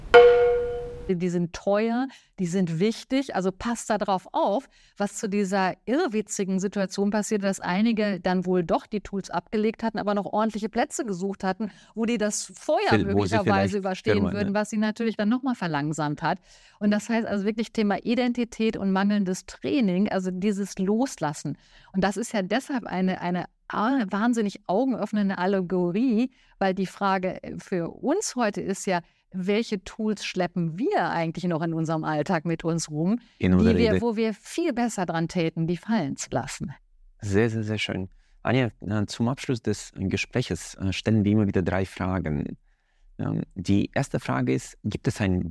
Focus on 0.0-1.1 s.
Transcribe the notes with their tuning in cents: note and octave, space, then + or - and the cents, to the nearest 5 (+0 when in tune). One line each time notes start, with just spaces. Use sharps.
B4 -40 F5 +25